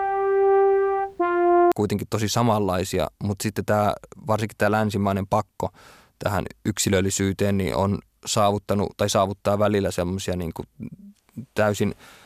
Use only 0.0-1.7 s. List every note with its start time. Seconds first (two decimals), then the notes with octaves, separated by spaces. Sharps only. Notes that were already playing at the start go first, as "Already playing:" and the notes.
Already playing: G4
1.19 F4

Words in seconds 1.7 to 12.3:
kuitenkin tosi samanlaisia, mutta sitten tämä, varsinkin tämä länsimainen pakko tähän yksilöllisyyteen niin on saavuttanut tai saavuttaa välillä semmoisia niin täysin